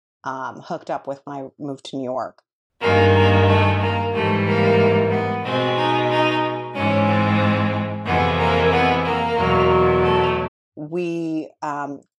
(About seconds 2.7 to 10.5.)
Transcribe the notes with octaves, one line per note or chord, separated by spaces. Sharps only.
G2 D#3 G#3 A#3
A#3
A3
A#3
G#2 E3 G3 A3
A#3
B3
B2 G#3 C4
D#4
D#4
G#2 E3 G#3 C#4
C4
F2 C3 E3 G#3 B3
A#3
B3
A#3
E2 B2 F#3
A3